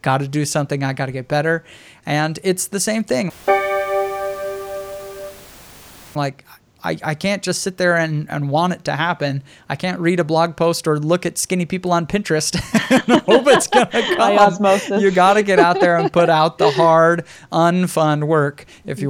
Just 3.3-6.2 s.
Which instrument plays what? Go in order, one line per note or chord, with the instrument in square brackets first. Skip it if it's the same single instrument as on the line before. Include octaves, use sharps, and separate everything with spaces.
[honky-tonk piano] G4 D5 G5 C#7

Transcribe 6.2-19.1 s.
Like I, I can't just sit there and, and want it to happen. I can't read a blog post or look at skinny people on Pinterest and hope it's going to come. osmosis. You got to get out there and put out the hard, unfun work if you